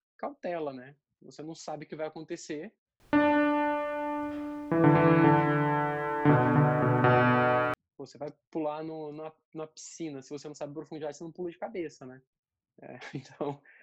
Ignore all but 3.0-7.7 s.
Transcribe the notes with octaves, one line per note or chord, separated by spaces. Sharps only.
D4
E3
D3
E3
D3
D3
B2
D3
B2
B2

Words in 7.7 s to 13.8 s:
você vai pular no, na, na, piscina, se você não sabe profundidade, você não pula de cabeça, né? É, então,